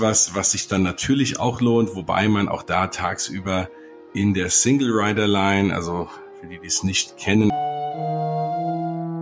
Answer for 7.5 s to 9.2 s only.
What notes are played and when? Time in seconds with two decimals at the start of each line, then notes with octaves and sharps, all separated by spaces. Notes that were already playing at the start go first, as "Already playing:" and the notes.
Already playing: D3 F#5
7.94 D#3 F5
8.50 E3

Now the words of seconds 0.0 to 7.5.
was, was sich dann natürlich auch lohnt, wobei man auch da tagsüber in der Single Rider Line, also für die, die es nicht kennen,